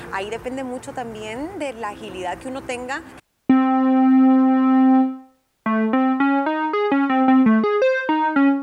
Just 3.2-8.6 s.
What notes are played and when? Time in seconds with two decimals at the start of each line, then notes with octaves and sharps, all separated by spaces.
3.49 C4
5.66 A3
5.93 C4
6.20 C#4
6.46 D#4
6.73 G#4
6.92 C#4
7.10 C4
7.28 C4
7.46 A3
7.64 G#4
7.82 C5
8.09 D#4
8.36 C#4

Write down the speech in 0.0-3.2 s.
ahí depende mucho también de la agilidad que uno tenga